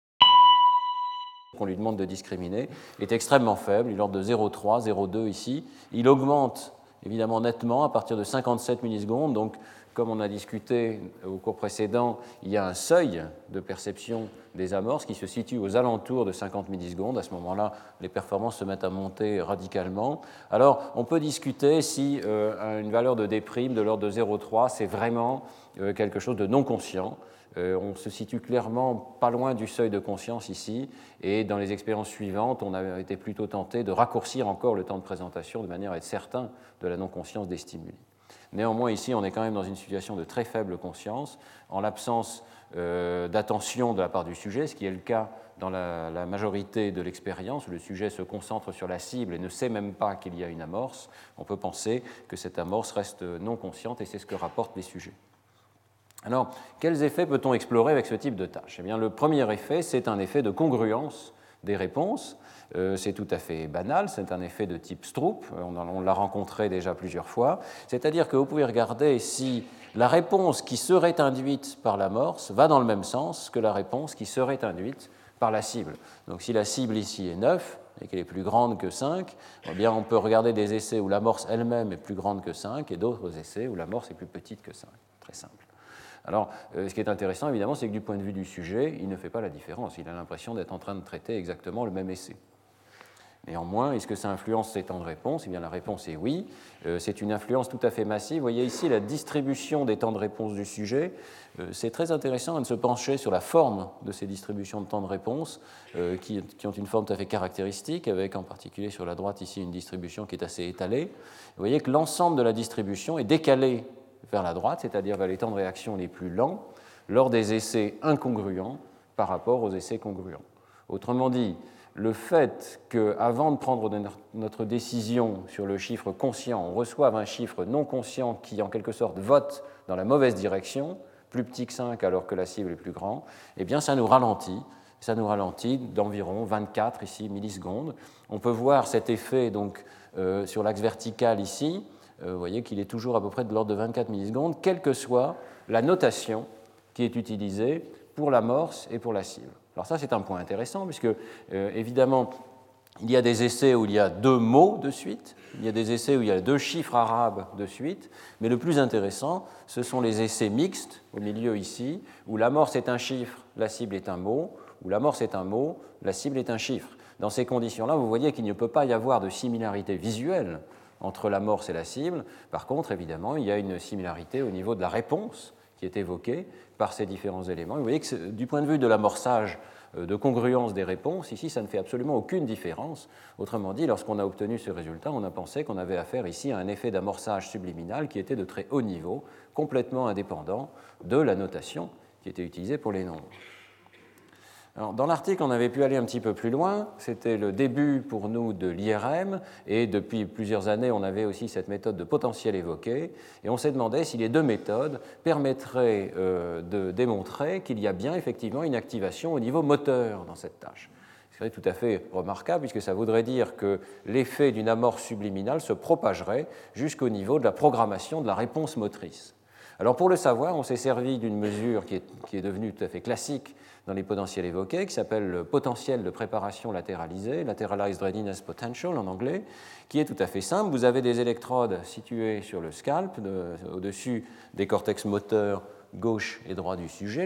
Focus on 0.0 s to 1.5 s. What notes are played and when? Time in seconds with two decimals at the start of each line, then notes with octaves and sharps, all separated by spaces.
0.22 B5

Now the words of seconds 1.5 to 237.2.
qu'on lui demande de discriminer, est extrêmement faible, il de 0,3, 0,2 ici. Il augmente évidemment nettement à partir de 57 millisecondes, donc comme on a discuté au cours précédent, il y a un seuil de perception des amorces qui se situe aux alentours de 50 millisecondes. À ce moment-là, les performances se mettent à monter radicalement. Alors, on peut discuter si euh, une valeur de déprime de l'ordre de 0,3, c'est vraiment euh, quelque chose de non conscient. Euh, on se situe clairement pas loin du seuil de conscience ici, et dans les expériences suivantes, on a été plutôt tenté de raccourcir encore le temps de présentation de manière à être certain de la non-conscience des stimuli. Néanmoins, ici, on est quand même dans une situation de très faible conscience, en l'absence euh, d'attention de la part du sujet, ce qui est le cas dans la, la majorité de l'expérience, où le sujet se concentre sur la cible et ne sait même pas qu'il y a une amorce. On peut penser que cette amorce reste non consciente, et c'est ce que rapportent les sujets. Alors, quels effets peut-on explorer avec ce type de tâche? Eh bien, le premier effet, c'est un effet de congruence des réponses. Euh, c'est tout à fait banal, c'est un effet de type Stroop, euh, on, l'a rencontré déjà plusieurs fois. C'est-à-dire que vous pouvez regarder si la réponse qui serait induite par l'amorce va dans le même sens que la réponse qui serait induite par la cible. Donc si la cible ici est 9 et qu'elle est plus grande que 5, eh bien on peut regarder des essais où l'amorce elle-même est plus grande que 5 et d'autres essais où l'amorce est plus petite que 5. Très simple. Alors, euh, ce qui est intéressant, évidemment, c'est que du point de vue du sujet, il ne fait pas la différence. Il a l'impression d'être en train de traiter exactement le même essai. Néanmoins, est-ce que ça influence ces temps de réponse? Eh bien, la réponse est oui. Euh, c'est une influence tout à fait massive. Vous voyez ici la distribution des temps de réponse du sujet. Euh, c'est très intéressant de se pencher sur la forme de ces distributions de temps de réponse, qui, qui, ont une forme tout à fait caractéristique, avec en particulier sur la droite ici une distribution qui est assez étalée. Vous voyez que l'ensemble de la distribution est décalé vers la droite, c'est-à-dire vers les temps de réaction les plus lents, lors des essais incongruents par rapport aux essais congruents. Autrement dit, le fait qu'avant de prendre notre décision sur le chiffre conscient, on reçoive un chiffre non conscient qui, en quelque sorte, vote dans la mauvaise direction, plus petit que 5 alors que la cible est plus grande, eh bien, ça nous ralentit. Ça nous ralentit d'environ 24 ici millisecondes. On peut voir cet effet donc euh, sur l'axe vertical ici, euh, vous voyez qu'il est toujours à peu près de l'ordre de 24 millisecondes, quelle que soit la notation qui est utilisée pour l'amorce et pour la cible. Alors ça, c'est un point intéressant, puisque euh, évidemment, il y a des essais où il y a deux mots de suite, il y a des essais où il y a deux chiffres arabes de suite, mais le plus intéressant, ce sont les essais mixtes, au milieu ici, où l'amorce est un chiffre, la cible est un mot, où l'amorce est un mot, la cible est un chiffre. Dans ces conditions-là, vous voyez qu'il ne peut pas y avoir de similarité visuelle entre l'amorce et la cible. Par contre, évidemment, il y a une similarité au niveau de la réponse qui est évoquée par ces différents éléments. vous voyez que du point de vue de l'amorçage euh, de congruence des réponses, ici, ça ne fait absolument aucune différence. Autrement dit, lorsqu'on a obtenu ce résultat, on a pensé qu'on avait affaire ici à un effet d'amorçage subliminal qui était de très haut niveau, complètement indépendant de la notation qui était utilisée pour les nombres. Dans l'article, on avait pu aller un petit peu plus loin. C'était le début pour nous de l'IRM, et depuis plusieurs années, on avait aussi cette méthode de potentiel évoqué. Et on s'est demandé si les deux méthodes permettraient euh, de démontrer qu'il y a bien effectivement une activation au niveau moteur dans cette tâche. C'est tout à fait remarquable, puisque ça voudrait dire que l'effet d'une amorce subliminale se propagerait jusqu'au niveau de la programmation de la réponse motrice. Alors pour le savoir, on s'est servi d'une mesure qui est, qui est, devenue tout à fait classique dans les potentiels évoqués, qui s'appelle le potentiel de préparation latéralisé, lateralized readiness potential en anglais, qui est tout à fait simple. Vous avez des électrodes situées sur le scalp, au-dessus des cortex moteurs gauche et droit du sujet,